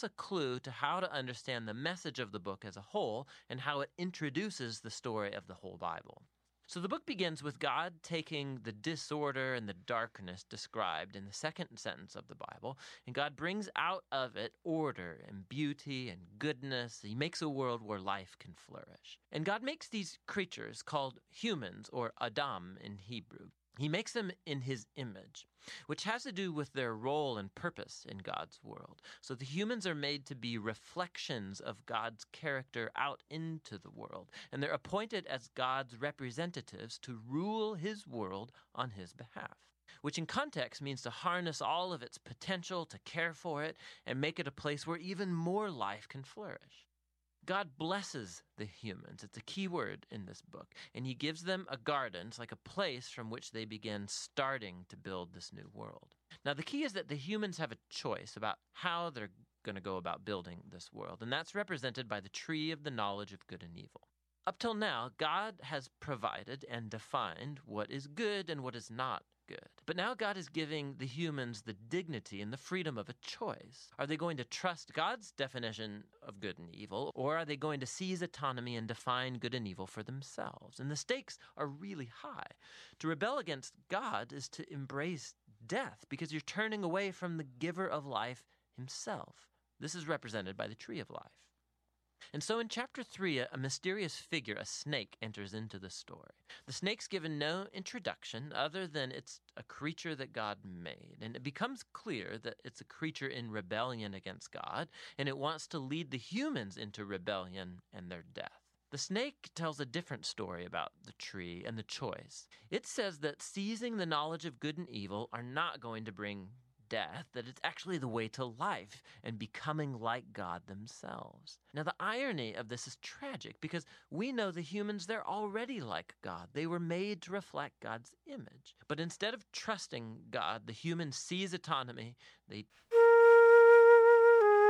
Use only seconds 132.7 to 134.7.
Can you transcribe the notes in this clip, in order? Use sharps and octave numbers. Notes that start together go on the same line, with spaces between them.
A#4
G#4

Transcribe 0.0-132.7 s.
a clue to how to understand the message of the book as a whole and how it introduces the story of the whole Bible. So the book begins with God taking the disorder and the darkness described in the second sentence of the Bible, and God brings out of it order and beauty and goodness. He makes a world where life can flourish. And God makes these creatures called humans, or Adam in Hebrew. He makes them in his image, which has to do with their role and purpose in God's world. So the humans are made to be reflections of God's character out into the world, and they're appointed as God's representatives to rule his world on his behalf. Which in context means to harness all of its potential, to care for it, and make it a place where even more life can flourish. God blesses the humans. It's a key word in this book. And he gives them a garden. It's like a place from which they begin starting to build this new world. Now, the key is that the humans have a choice about how they're going to go about building this world. And that's represented by the tree of the knowledge of good and evil. Up till now, God has provided and defined what is good and what is not good. But now God is giving the humans the dignity and the freedom of a choice. Are they going to trust God's definition of good and evil, or are they going to seize autonomy and define good and evil for themselves? And the stakes are really high. To rebel against God is to embrace death because you're turning away from the giver of life himself. This is represented by the tree of life. And so in chapter 3, a, mysterious figure, a snake, enters into the story. The snake's given no introduction other than it's a creature that God made. And it becomes clear that it's a creature in rebellion against God, and it wants to lead the humans into rebellion and their death. The snake tells a different story about the tree and the choice. It says that seizing the knowledge of good and evil are not going to bring death, that it's actually the way to life and becoming like God themselves. Now, the irony of this is tragic because we know the humans, they're already like God. They were made to reflect God's image. But instead of trusting God, the humans seize autonomy, they